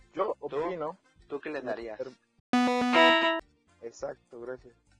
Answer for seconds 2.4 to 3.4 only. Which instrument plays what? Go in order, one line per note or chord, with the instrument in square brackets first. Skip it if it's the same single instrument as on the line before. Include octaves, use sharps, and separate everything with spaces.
[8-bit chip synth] B3
[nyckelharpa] E4 A#5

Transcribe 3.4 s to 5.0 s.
Exacto, gracias.